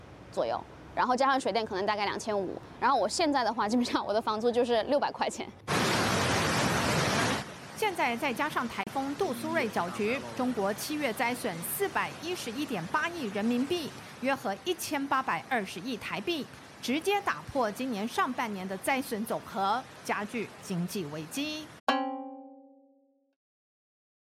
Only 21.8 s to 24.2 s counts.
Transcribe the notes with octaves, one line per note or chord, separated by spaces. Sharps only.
C4 C#4